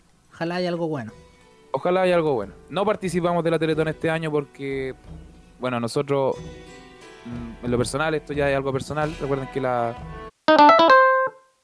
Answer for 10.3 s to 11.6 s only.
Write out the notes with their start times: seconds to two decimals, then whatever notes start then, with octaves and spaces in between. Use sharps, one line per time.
10.48 D#4
10.59 D4
10.69 E5
10.79 E4
10.90 C5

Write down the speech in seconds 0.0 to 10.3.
Ojalá haya algo bueno. Ojalá haya algo bueno. No participamos de la Teletón este año porque, bueno, nosotros, mm, en lo personal, esto ya es algo personal. Recuerden que la,